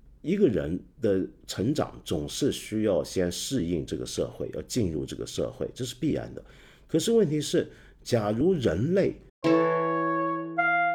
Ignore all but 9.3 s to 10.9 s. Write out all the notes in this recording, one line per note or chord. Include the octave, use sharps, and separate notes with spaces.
E3 A4 C#5
F5